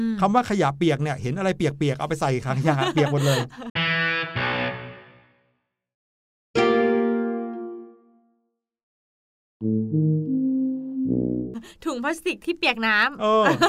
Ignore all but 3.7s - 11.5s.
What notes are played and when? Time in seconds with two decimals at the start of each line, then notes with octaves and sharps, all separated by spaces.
3.76 E3
4.36 B1
6.55 A#3 F4 G4
9.62 A2
9.92 D#3
10.28 C4
11.07 B1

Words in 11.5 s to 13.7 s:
ถุงพลาสติกที่เปียกน้ำเออ